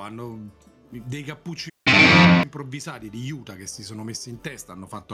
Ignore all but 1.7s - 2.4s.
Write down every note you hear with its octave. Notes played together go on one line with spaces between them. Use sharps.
C3
G2
D#3
F2